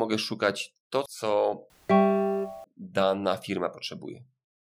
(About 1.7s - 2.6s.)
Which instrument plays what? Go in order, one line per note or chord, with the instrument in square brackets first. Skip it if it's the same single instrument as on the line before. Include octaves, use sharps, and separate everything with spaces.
[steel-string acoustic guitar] G3 [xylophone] E5 G5 C#6